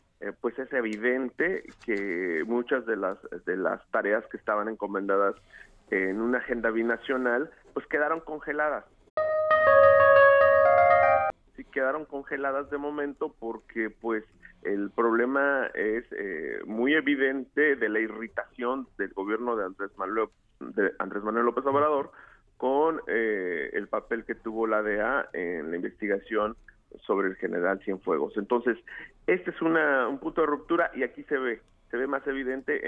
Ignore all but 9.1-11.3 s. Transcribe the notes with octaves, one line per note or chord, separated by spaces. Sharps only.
D#5
D#5
C#5
D#5
C#5
C#5
D#5
F5
F5
D#5
G5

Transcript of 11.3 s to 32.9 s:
Sí quedaron congeladas de momento porque pues el problema es eh, muy evidente de la irritación del gobierno de Andrés Manuel, de Andrés Manuel López Obrador con eh, el papel que tuvo la DEA en la investigación sobre el general Cienfuegos. Entonces, este es una, un punto de ruptura y aquí se ve, se ve más evidente